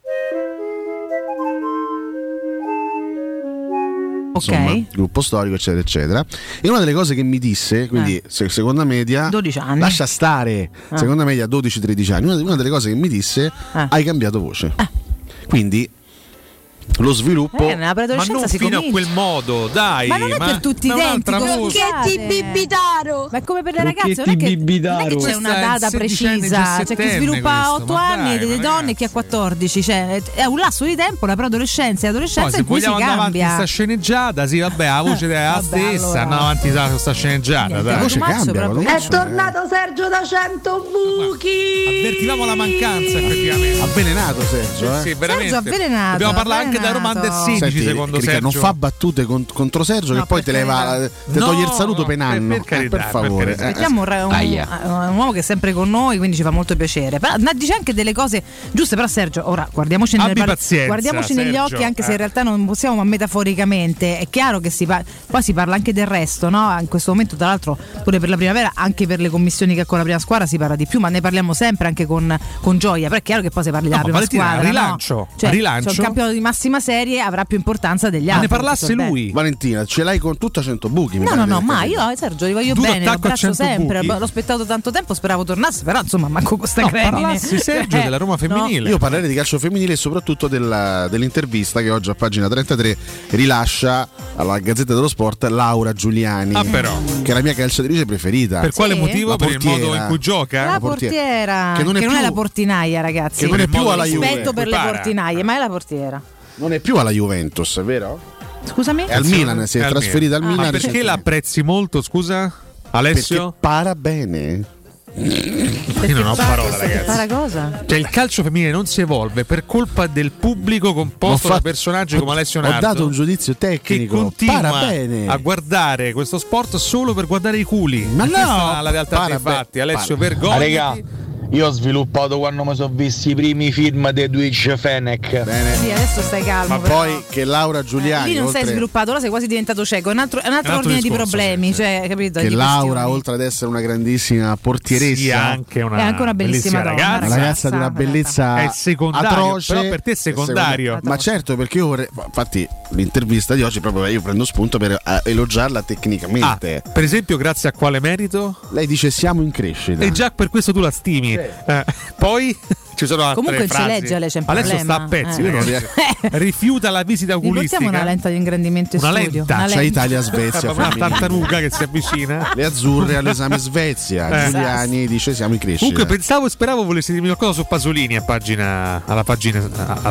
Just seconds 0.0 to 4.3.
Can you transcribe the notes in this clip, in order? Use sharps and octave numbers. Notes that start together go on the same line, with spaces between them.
C5 D#5
E4
G#4
E4
C5 E5
G#5
D#4 C6
A5
A4 C6
D#4
C5
D#4
G#5
G#4 A5
D#4
C#5
C#4
F#4 G#5
C#4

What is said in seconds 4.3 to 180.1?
Ok. insomma, gruppo storico, eccetera, eccetera. E una delle cose che mi disse, quindi se- seconda media, 12 anni. lascia stare, Ah. seconda media 12-13 anni, una, una delle cose che mi disse, Ah. hai cambiato voce. Quindi lo sviluppo Eh, ma non si fino a comincia. quel modo, dai. Ma non è per tutti i ma denti, scusate? Bibitaro. Ma è come per le ragazze, non è che, non è che c'è una data precisa, c'è chi diciassettenne sviluppa a questo, 8 ma anni dai, e delle donne e chi ha 14, cioè è un lasso di tempo, la preadolescenza e Poi adolescenza se in cui si vogliamo andare avanti cambia. sta sceneggiata, sì, vabbè, la voce è la stessa, allora. andiamo avanti da sta sceneggiata. Niente, dai. la voce cambia, È tornato Sergio da 100 buchi. Avvertivamo la mancanza effettivamente. Avvelenato Sergio, eh? Sì, veramente. Sergio avvelenato, Dobbiamo parlare anche da. Roma Under 16 Senti, secondo Sergio. non fa battute con- contro Sergio No, che poi te leva carità. te No, toglie il saluto no, per un per- anno. per carità, Eh, per favore. carità. Eh, un, un- un uomo che è sempre con noi, quindi ci fa molto piacere. Però ma dice anche delle cose giuste, però Sergio, ora guardiamoci, parole- pazienza, guardiamoci negli occhi, anche se eh. in realtà non possiamo, ma metaforicamente. È chiaro che si parla, poi si parla anche del resto, no? In questo momento, tra l'altro, pure per la primavera, anche per le commissioni che ha con la prima squadra si parla di più, ma ne parliamo sempre anche con, con gioia. Però è chiaro che poi si parli della No, ma prima Valentina, squadra. rilancio, no? Cioè, rilancio. cioè, un campionato di massima serie avrà più importanza degli Ma altri. ne parlasse tutto bene. lui. Valentina, ce l'hai con tutto a 100 buchi. No, no, no, capito. Io Sergio li voglio Tu bene, lo abbraccio 100 sempre. buchi? L'ho aspettato tanto tempo, speravo tornasse, però insomma, manco con sta No, cremine. parlassi Sergio Eh, della Roma no. femminile. Io parlerei di calcio femminile e soprattutto della- dell'intervista che oggi a pagina 33 rilascia alla Gazzetta dello Sport Laura Giuliani, Ah, però. che è la mia calciatrice preferita. Per quale Sì. motivo? La Per il modo in cui gioca? La portiera. Che non è più- la portinaia, ragazzi. che non è più alla Rispetto Juve. per le portinaie, ma è la portiera. Non è più alla Juventus, è vero? Scusami? È al Milan, si è È al trasferita al Milan. Milan. Ma perché recentemente. l'apprezzi molto, scusa? Alessio? Perché para bene. Io non ho parola, ragazzi. Cosa? Cioè, il calcio femminile non si evolve per colpa del pubblico composto fatto- da personaggi come Alessio Ho Nardo. dato un giudizio che tecnico. continua Para bene. a guardare questo sport solo per guardare i culi. Ma no, questa è la realtà para dei fatti. Alessio, vergogna. Ah, io ho sviluppato quando mi sono visti i primi film di Twitch Fennec. Bene. Sì, adesso stai calmo. Ma però. poi che Laura Giuliani, Lì non sei oltre sviluppato, ora sei quasi diventato cieco. È un altro, è un altro Un altro ordine di discorso, problemi, cioè, capito? che Di Laura, questioni. oltre ad essere una grandissima portieressa, Sì, anche una, È anche una bellissima donna, ragazza. una ragazza di una bellezza È secondario, atroce. però per te è secondario. Ma certo, perché io vorrei. Infatti, l'intervista di oggi proprio io prendo spunto per eh, elogiarla Ah, tecnicamente. per esempio, grazie a quale merito? Lei dice siamo in crescita. E già per questo tu la stimi. Eh, poi ci sono altre Comunque il frasi. cileggio lei c'è un Adesso problema. sta a pezzi. Eh. io non Rifiuta la visita Vi portiamo oculistica. una lenta di ingrandimento in Una studio. lenta? Una C'è lenta. Italia-Svezia. una tartaruga che si avvicina. Le azzurre all'esame Svezia. Eh. Giuliani dice siamo in crescita. Comunque pensavo e speravo volessi dirmi qualcosa su Pasolini a pagina, alla pagina a, a